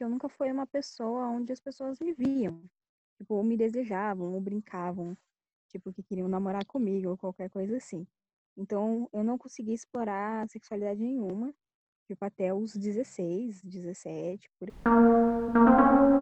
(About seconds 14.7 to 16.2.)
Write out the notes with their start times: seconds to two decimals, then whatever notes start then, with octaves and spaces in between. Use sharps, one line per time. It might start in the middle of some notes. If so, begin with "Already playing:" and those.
14.86 A#3
15.55 A#3
15.67 C4
15.78 C#4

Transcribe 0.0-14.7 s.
que eu nunca fui uma pessoa onde as pessoas me viam. Tipo, ou me desejavam, ou brincavam, tipo, que queriam namorar comigo, ou qualquer coisa assim. Então, eu não consegui explorar sexualidade nenhuma, tipo, até os 16, 17, por